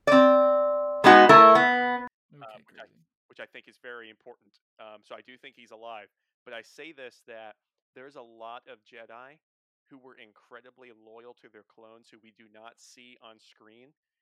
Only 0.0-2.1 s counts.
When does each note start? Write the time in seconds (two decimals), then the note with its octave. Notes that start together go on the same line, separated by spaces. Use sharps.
0.07 C4 D5
1.04 G#3 B3 D#4 F#4
1.29 A3 E4 A#4
1.55 B3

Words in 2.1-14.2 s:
Okay, which I- which I think is very important. Um, so I do think he's alive. But I say this that there's a lot of Jedi who were incredibly loyal to their clones who we do not see on screen,